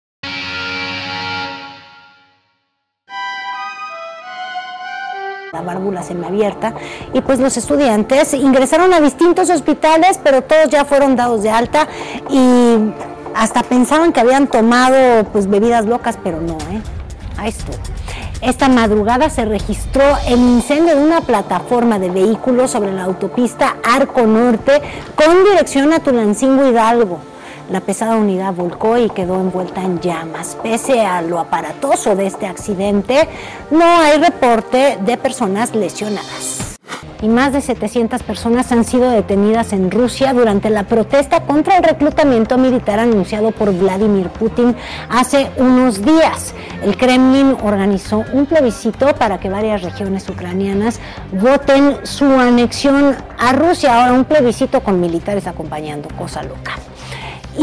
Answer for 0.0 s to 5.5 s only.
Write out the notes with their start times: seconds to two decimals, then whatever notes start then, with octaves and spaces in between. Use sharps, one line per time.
0.24 C#4 A#4
3.11 G5 B5
3.55 D#6
3.90 E5
4.24 F#5 C6
4.79 F#5 G5
5.15 G4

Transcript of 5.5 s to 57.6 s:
la válvula semiabierta y pues los estudiantes ingresaron a distintos hospitales, pero todos ya fueron dados de alta y hasta pensaban que habían tomado pues bebidas locas, pero no, ¿eh? Ahí estuvo. Esta madrugada se registró el incendio de una plataforma de vehículos sobre la autopista Arco Norte con dirección a Tulancingo Hidalgo. La pesada unidad volcó y quedó envuelta en llamas. Pese a lo aparatoso de este accidente, no hay reporte de personas lesionadas y más de 700 personas han sido detenidas en Rusia durante la protesta contra el reclutamiento militar anunciado por Vladimir Putin hace unos días. El Kremlin organizó un plebiscito para que varias regiones ucranianas voten su anexión a Rusia. Ahora un plebiscito con militares acompañando, cosa loca. Y